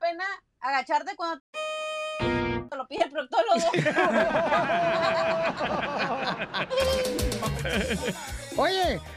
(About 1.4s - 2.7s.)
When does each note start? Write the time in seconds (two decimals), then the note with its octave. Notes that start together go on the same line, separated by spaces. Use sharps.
1.56 D#5
2.21 F1 B1 A#2 A#3 B3